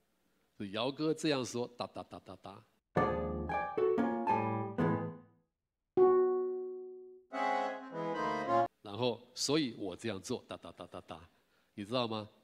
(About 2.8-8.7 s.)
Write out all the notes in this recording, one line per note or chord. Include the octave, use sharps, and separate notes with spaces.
D#2 F3 G#3 D4 D5 F#5
D5 G5 G#5
F#4 A4
A#3 C#4 F4
A2 G3 G#5 A5
A2 E3 G#3 B3
F#4
G#3 C4 C#4 G#4 E5 F#5
C4
E3 G#3 B3
D2 A3 A#3 D#4 C5 B5
A#2 C#4 F4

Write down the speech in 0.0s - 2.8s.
姚哥这样说哒哒哒哒哒，